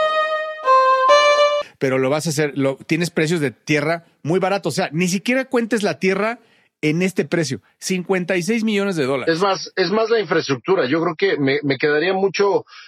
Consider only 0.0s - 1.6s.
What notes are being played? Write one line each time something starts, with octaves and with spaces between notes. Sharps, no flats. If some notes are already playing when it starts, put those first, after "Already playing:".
Already playing: D#5
C5
D5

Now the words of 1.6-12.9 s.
pero lo vas a hacer, lo, tienes precios de tierra muy baratos. O sea, ni siquiera cuentes la tierra en este precio, 56 millones de dólares. Es más, es más la infraestructura. Yo creo que me, me quedaría mucho